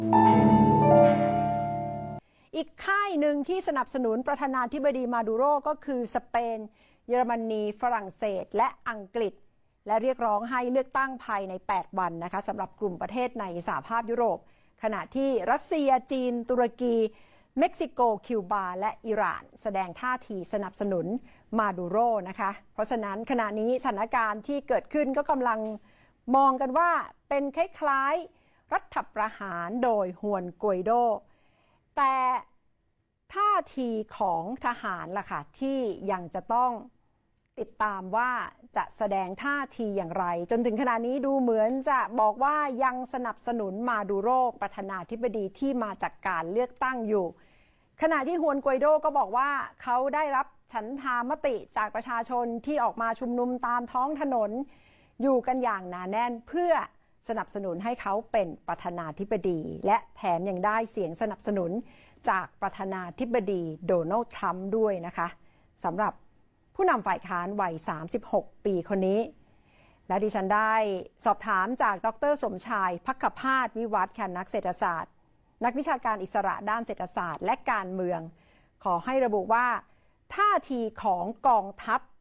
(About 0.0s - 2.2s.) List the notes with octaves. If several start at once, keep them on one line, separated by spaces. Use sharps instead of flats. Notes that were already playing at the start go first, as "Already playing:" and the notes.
Already playing: A2
G#3 A5
D2
G#3
D2
D5
F5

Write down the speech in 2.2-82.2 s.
อีกค่ายหนึ่งที่สนับสนุนประธานาธิบดีมาดูโรก็คือสเปนเยอรมนีฝรั่งเศส และอังกฤษ และเรียกร้องให้เลือกตั้งภายใน 8 วันนะคะสำหรับกลุ่มประเทศในสหภาพยุโรป ขณะที่รัสเซียจีน ตุรกีเม็กซิโก คิวบา และอิหร่าน แสดงท่าทีสนับสนุนมาดูโรนะคะ เพราะฉะนั้นขณะนี้สถานการณ์ที่เกิดขึ้นก็กำลังมองกันว่าเป็นคล้ายๆ รัฐประหารโดยฮวนกวยโดแต่ท่าทีของทหารล่ะค่ะที่ยังจะต้องติดตามว่าจะแสดงท่าทีอย่างไร จนถึงขณะนี้ดูเหมือนจะบอกว่ายังสนับสนุนมาดูโรประธานาธิบดีที่มาจากการเลือกตั้งอยู่ขณะที่ฮวนกวยโดก็บอกว่าเขาได้รับฉันทามติจากประชาชนที่ออกมาชุมนุมตามท้องถนนอยู่กันอย่างหนาแน่นเพื่อสนับสนุนให้เขาเป็นประธานาธิบดี และแถมยังได้เสียงสนับสนุนจากประธานาธิบดีโดนัลด์ทรัมป์ด้วยนะคะสำหรับผู้นำฝ่ายค้านวัย 36 ปีคนนี้ และดิฉันได้สอบถามจากดรสมชายพักขพาสวิวัฒน์ค่ะนักเศรษฐศาสตร์นักวิชาการอิสระด้านเศรษฐศาสตร์และการเมืองขอให้ระบุว่าท่าทีของกองทัพ